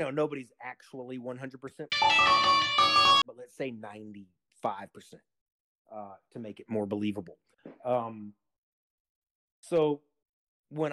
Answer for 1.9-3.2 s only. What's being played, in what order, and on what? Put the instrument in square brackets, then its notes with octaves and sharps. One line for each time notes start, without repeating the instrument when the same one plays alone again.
[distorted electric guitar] D5
[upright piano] A5
[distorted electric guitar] E5
[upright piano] D6
[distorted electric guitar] D5 [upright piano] C#6
[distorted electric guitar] D5 [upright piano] C#6
[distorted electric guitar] D5
[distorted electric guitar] C#5 [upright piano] D6
[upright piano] D6
C#6